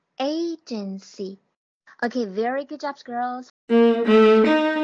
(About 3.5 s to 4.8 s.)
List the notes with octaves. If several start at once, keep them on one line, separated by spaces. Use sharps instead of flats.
A#3
A3
D#4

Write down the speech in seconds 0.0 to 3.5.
agency. Okay, very good job, girls.